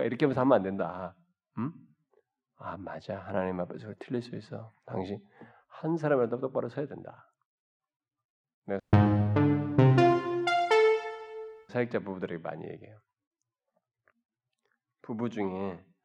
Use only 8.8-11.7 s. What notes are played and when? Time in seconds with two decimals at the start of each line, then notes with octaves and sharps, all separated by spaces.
8.93 G#2
9.36 D3
9.78 C3
9.97 F4
10.47 F5
10.71 A4